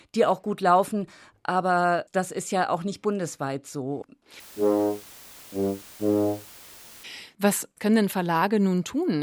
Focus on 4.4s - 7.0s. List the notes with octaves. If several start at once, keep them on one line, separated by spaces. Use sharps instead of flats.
G#2
G2
G#2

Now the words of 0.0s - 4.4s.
die auch gut laufen. Aber das ist ja auch nicht bundesweit so.